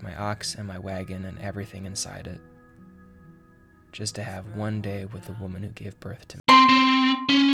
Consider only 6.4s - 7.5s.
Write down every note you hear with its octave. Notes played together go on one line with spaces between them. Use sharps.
C4 C6
C4
C#4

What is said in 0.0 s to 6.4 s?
my ox and my wagon and everything inside it, just to have one day with the woman who gave birth to